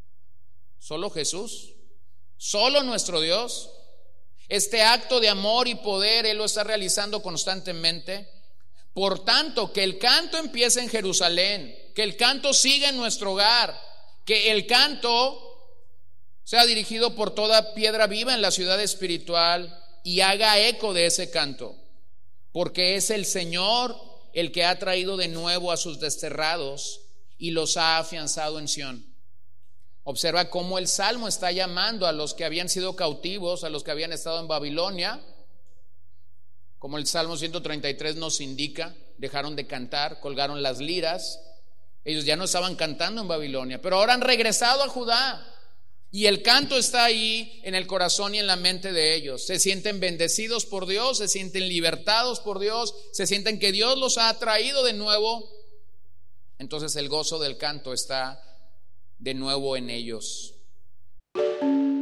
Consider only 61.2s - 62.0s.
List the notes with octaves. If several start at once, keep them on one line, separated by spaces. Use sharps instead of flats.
F#4 A4 D5
C#4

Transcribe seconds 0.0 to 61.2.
Solo Jesús, solo nuestro Dios. Este acto de amor y poder Él lo está realizando constantemente. Por tanto, que el canto empiece en Jerusalén, que el canto siga en nuestro hogar, que el canto sea dirigido por toda piedra viva en la ciudad espiritual y haga eco de ese canto, porque es el Señor el que ha traído de nuevo a sus desterrados y los ha afianzado en Sión. Observa cómo el Salmo está llamando a los que habían sido cautivos, a los que habían estado en Babilonia, como el Salmo 133 nos indica, dejaron de cantar, colgaron las liras, ellos ya no estaban cantando en Babilonia, pero ahora han regresado a Judá. Y el canto está ahí en el corazón y en la mente de ellos. Se sienten bendecidos por Dios, se sienten libertados por Dios, se sienten que Dios los ha traído de nuevo. Entonces el gozo del canto está de nuevo en ellos.